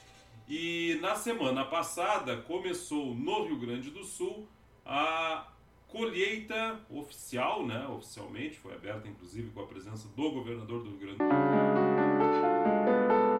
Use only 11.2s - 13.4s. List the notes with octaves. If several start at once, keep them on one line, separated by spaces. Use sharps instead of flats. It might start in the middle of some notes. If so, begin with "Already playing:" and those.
Already playing: D4 F#4
C#3
G#3
F#4
D4
A4
F4
G#3
B3
A4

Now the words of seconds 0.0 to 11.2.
E na semana passada começou no Rio Grande do Sul a colheita oficial, né, oficialmente, foi aberta inclusive com a presença do governador do Rio Grande